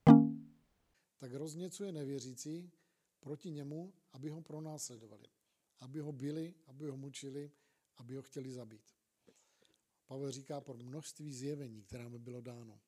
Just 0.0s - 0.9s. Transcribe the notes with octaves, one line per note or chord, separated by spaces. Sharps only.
D#3 A#3 C#4